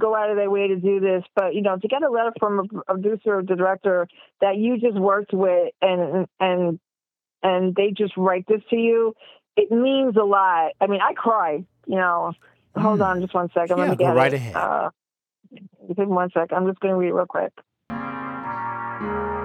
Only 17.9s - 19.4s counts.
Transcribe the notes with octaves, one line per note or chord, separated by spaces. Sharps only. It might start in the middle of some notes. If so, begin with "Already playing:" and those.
Already playing: C#3 G3 A#3 C4
A#2 G3 A#3 C#4
D#2 C#3 G3 G#3 A#3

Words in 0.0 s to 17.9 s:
go out of their way to do this, but you know, to get a letter from a, producer or director that you just worked with, and and and they just write this to you, it means a lot. I mean, I cry. You know, hold Hmm. on just one second. Yeah, Let me go get right it. ahead. Uh, give me one sec. I'm just going to read it real quick.